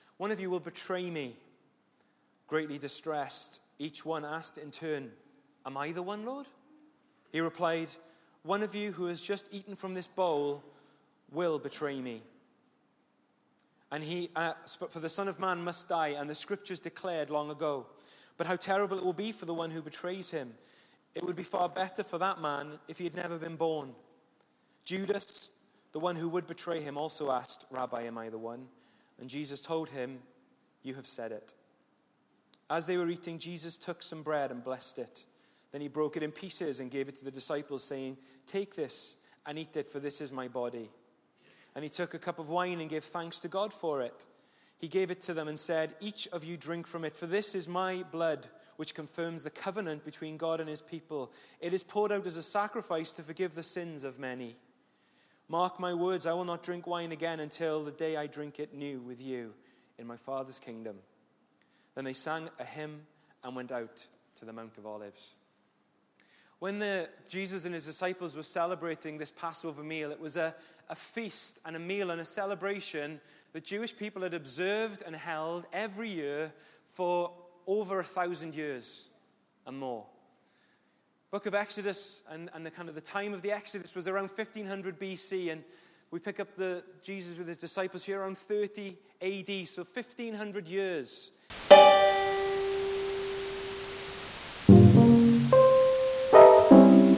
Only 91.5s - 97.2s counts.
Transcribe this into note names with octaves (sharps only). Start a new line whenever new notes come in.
G4 D5 G#5
G2 A#2 F4
C#3 A#3
C5
G4 A4 B4 D#5 E5 A#5
G3 C4 C#4 E4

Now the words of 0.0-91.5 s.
one of you will betray me. Greatly distressed, each one asked in turn, Am I the one, Lord? He replied, One of you who has just eaten from this bowl will betray me. And he, uh, for the Son of Man must die, and the scriptures declared long ago. But how terrible it will be for the one who betrays him. It would be far better for that man if he had never been born. Judas, the one who would betray him, also asked, Rabbi, am I the one? And Jesus told him, You have said it. As they were eating, Jesus took some bread and blessed it. Then he broke it in pieces and gave it to the disciples, saying, Take this and eat it, for this is my body. And he took a cup of wine and gave thanks to God for it. He gave it to them and said, Each of you drink from it, for this is my blood, which confirms the covenant between God and his people. It is poured out as a sacrifice to forgive the sins of many. Mark my words, I will not drink wine again until the day I drink it new with you in my Father's kingdom. Then they sang a hymn and went out to the Mount of Olives. When the, Jesus and his disciples were celebrating this Passover meal, it was a, a feast and a meal and a celebration that Jewish people had observed and held every year for over a thousand years and more. Book of Exodus and, and the kind of the time of the Exodus was around 1500 BC, and we pick up the Jesus with his disciples here around 30 AD, so 1500 years.